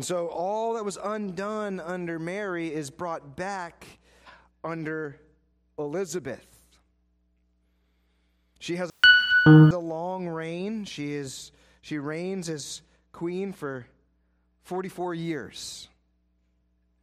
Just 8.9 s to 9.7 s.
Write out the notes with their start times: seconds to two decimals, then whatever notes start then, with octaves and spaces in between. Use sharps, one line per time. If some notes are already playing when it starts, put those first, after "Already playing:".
9.04 F#6
9.46 D#3